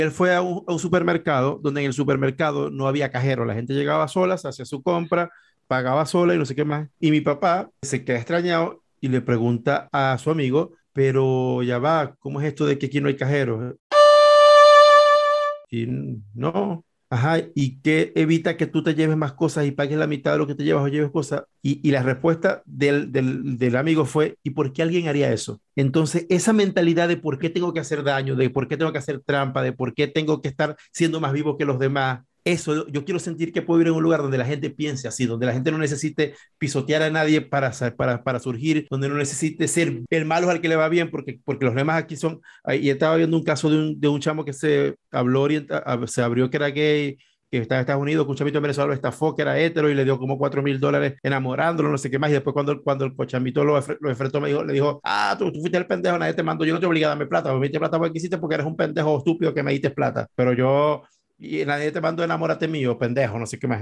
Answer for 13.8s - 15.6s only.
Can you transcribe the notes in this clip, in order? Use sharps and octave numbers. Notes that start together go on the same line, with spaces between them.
D5